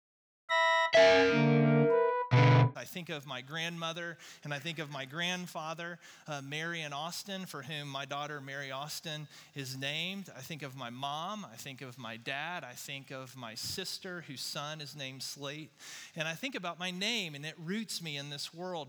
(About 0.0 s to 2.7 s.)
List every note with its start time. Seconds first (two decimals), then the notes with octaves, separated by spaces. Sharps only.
0.50 E5 B5 A#6
0.95 A#4 E5 G#5
1.31 D3 A#3
1.91 B4
2.33 B2 D3 B4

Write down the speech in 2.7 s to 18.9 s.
I think of my grandmother and I think of my grandfather, uh, Marion Austin, for whom my daughter Mary Austin is named. I think of my mom. I think of my dad. I think of my sister, whose son is named Slate. And I think about my name, and it roots me in this world.